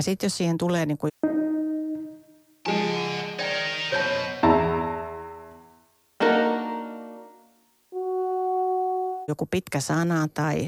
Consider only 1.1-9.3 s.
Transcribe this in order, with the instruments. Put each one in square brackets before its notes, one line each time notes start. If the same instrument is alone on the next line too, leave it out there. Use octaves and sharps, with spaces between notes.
[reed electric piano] D#4
[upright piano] F3 G#3 D7 [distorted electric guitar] F#5 A5 [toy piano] G#5
[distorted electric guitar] D#4 A#4 [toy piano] D5 G5
[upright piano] F#1 G6 [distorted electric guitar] B2 [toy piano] C#5 A5
[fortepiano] E2 E4 A5 A#5
[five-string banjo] A#3 D4 D#4 F#4 A#4
[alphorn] F#4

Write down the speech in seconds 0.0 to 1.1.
sitten jos siihen tulee niin kuin